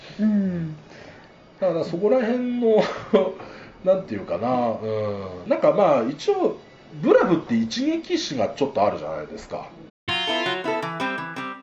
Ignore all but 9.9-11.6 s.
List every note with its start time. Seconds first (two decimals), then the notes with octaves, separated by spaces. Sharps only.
10.09 F#3 F4
10.27 B3 E4 A4
10.46 F#3
10.64 B3 E4 A4
10.82 E3
11.00 G3 C4
11.18 E3
11.36 G3 C4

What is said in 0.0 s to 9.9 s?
うん。だからそこら辺のなんていうかな、うん、なんかまあ一応ブラフって一撃死がちょっとあるじゃないですか